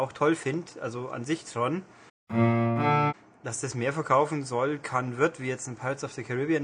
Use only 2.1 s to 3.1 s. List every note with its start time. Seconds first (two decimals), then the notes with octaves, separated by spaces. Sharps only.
2.31 A#2
2.77 D3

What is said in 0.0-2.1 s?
auch toll finde, also an sich Tron,